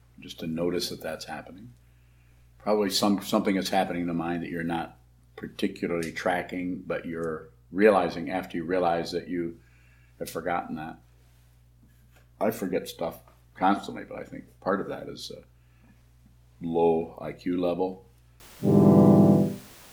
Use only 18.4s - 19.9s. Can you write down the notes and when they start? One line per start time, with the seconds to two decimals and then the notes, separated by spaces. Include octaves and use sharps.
18.63 G#2 B2 D3 E3 G3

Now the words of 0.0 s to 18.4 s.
just to notice that that's happening. Probably some something that's happening in the mind that you're not particularly tracking, but you're realizing after you realize that you have forgotten that. I forget stuff constantly, but I think part of that is a low IQ level